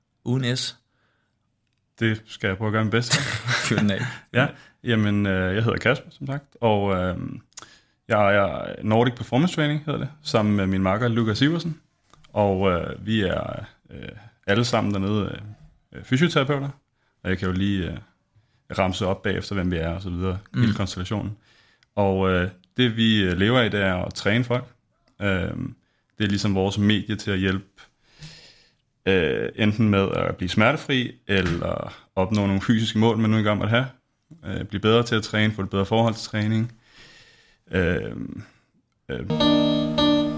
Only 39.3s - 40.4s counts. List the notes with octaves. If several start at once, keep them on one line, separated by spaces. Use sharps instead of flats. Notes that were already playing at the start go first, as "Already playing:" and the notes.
Already playing: D#3 A#3
D4
D4